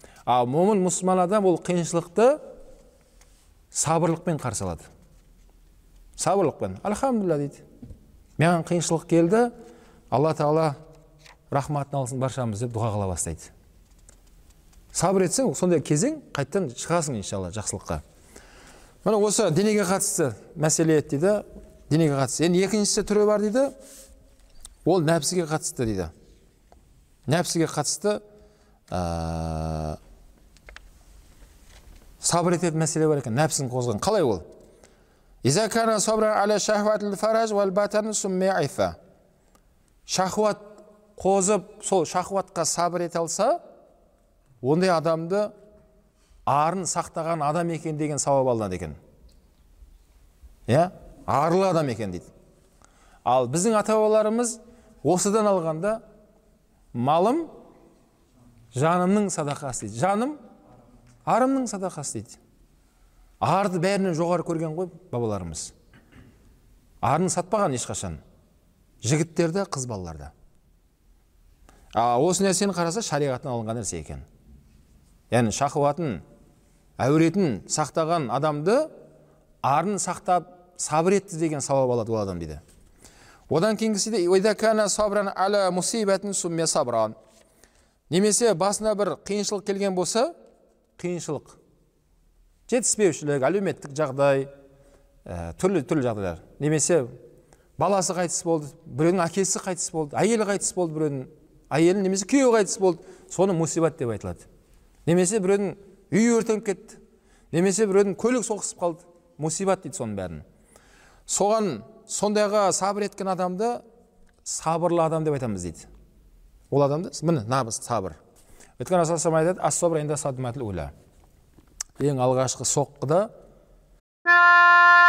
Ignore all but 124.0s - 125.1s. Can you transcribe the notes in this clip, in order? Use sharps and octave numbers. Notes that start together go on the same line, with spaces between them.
F4